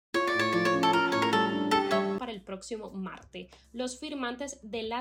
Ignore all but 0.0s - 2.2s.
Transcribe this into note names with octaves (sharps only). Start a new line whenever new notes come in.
F4 C#5
D5
A2
C#5
F3 D5
C#5
C#4
A4
F4 A#4
A2 C#5
A#4
G3 A4
D4
G4 A4
G3 C#5 E5